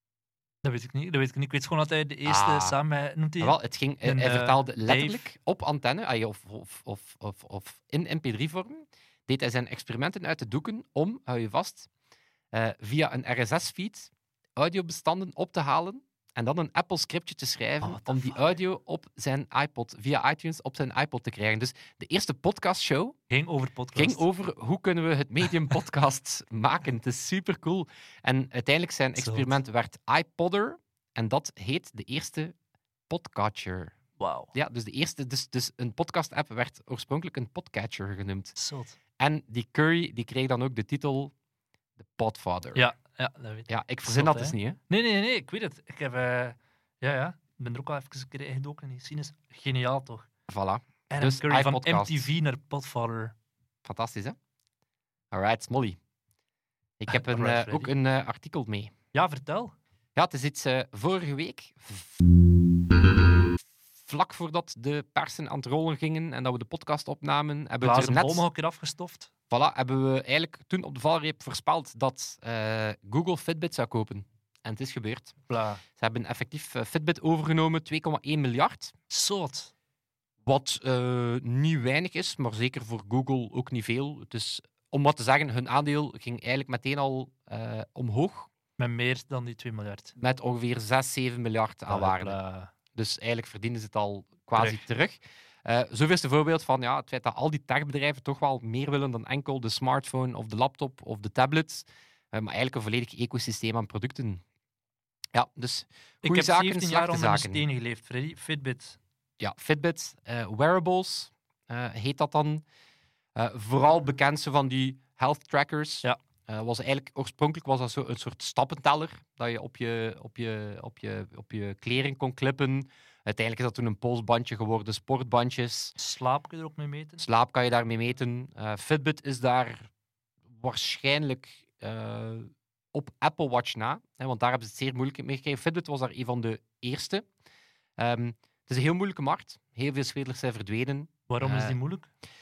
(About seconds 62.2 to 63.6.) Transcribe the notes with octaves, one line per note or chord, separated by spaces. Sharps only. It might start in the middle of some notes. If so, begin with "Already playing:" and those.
Already playing: F2
F2
F#2
F2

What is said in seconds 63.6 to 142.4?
vlak voordat de persen aan het rollen gingen en dat we de podcast opnamen, hebben we het er net... nog een keer afgestoft. Voilà, hebben we eigenlijk toen op de valreep voorspeld dat Google Fitbit zou kopen. En het is gebeurd. Bla. Ze hebben effectief eh, Fitbit overgenomen, 2,1 miljard. Zot. Wat eh, niet weinig is, maar zeker voor Google ook niet veel. Het is, om wat te zeggen, hun aandeel ging eigenlijk meteen al eh, omhoog Met meer dan die 2 miljard. met ongeveer 6, 7 miljard aan waarde. Bla. Dus eigenlijk verdienen ze het al quasi terug. Eh zo is een voorbeeld van ja, het feit dat al die techbedrijven toch wel meer willen dan enkel de smartphone of de laptop of de tablet. Maar eigenlijk een volledig ecosysteem aan producten. Ja, dus Ik goede heb zaken, 17 jaar onder zaken. steen geleefd, Freddy. Fitbit. ja, Fitbit, eh, wearables eh, heet dat dan. Eh, vooral bekend van die health trackers. Ja. Was eigenlijk, oorspronkelijk was dat zo een soort stappenteller dat je op je, op je, op je, op je kleren kon klippen. Uiteindelijk is dat toen een polsbandje geworden, sportbandjes. Slaap kun je er ook mee meten. Slaap kan je daarmee meten. Fitbit is daar waarschijnlijk op Apple Watch na, hè, want daar hebben ze het zeer moeilijk mee gekregen. Fitbit was daar een van de eerste. Ehm, het is een heel moeilijke markt. Heel veel spelers zijn verdwenen. Waarom is Eh, die moeilijk?